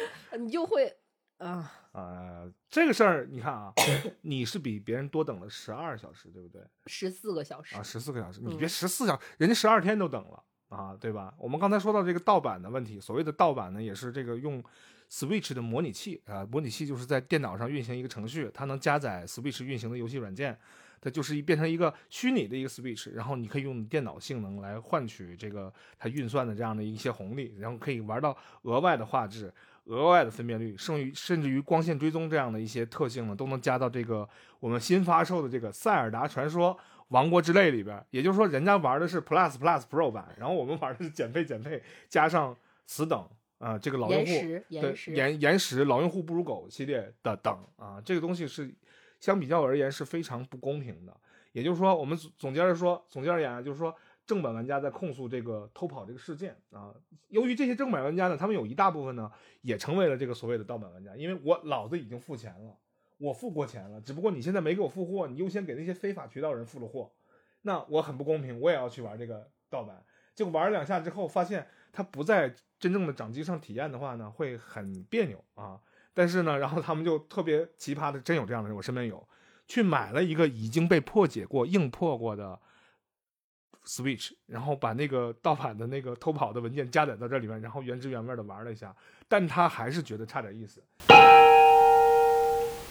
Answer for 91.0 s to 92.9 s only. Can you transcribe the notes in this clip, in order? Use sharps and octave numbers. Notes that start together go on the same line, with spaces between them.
A#4 G5 G#5 E6